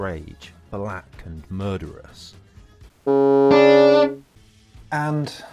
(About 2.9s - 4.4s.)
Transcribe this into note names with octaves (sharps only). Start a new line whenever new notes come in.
C#3
D4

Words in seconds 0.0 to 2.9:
Rage, Black and Murderous.